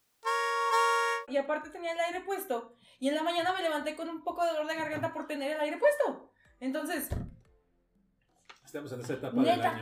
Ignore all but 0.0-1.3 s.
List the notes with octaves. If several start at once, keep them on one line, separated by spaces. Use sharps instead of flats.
A#4 C#5
A#4 C#5